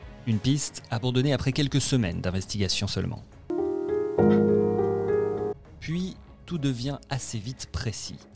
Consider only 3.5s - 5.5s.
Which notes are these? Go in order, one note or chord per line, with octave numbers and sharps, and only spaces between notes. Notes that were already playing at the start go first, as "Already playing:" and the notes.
Already playing: D#4 F4
G4
G#4
G#1 G#2 F3 G#3 A#4
G#4
G4
G#4
G#4